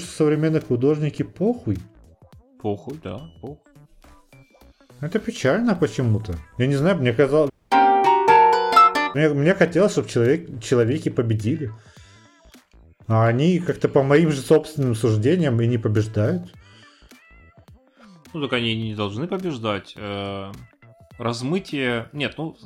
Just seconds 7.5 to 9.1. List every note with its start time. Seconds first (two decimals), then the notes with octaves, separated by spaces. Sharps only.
7.72 A#3 C4 C#4 G4
8.04 F#4 A#5
8.28 F#3 A#4 A5
8.53 B4
8.72 F4 E6
8.95 D4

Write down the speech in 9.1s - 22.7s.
мне, мне хотелось, чтобы человек, человеки победили. А они как-то по моим же собственным суждениям и не побеждают. Ну так они не должны побеждать. Э, размытие. Нет, ну